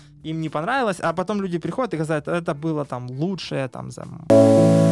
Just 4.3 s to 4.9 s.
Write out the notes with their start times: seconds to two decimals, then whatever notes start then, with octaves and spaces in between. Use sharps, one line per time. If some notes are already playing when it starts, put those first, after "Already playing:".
Already playing: A2 C#4 E4
4.57 E3